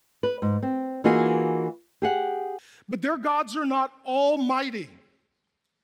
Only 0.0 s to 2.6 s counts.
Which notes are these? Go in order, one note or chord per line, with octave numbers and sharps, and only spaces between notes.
B4
G#2
C4
E3 A#3 D#4 F4 F#4 G#4
G4 G#4 F#5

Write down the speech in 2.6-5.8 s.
but their gods are not almighty.